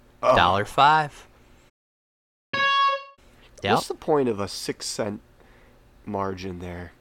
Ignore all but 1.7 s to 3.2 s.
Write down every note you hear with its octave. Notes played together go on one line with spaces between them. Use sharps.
C#5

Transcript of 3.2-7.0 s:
Yep. What's the point of a six cent margin there?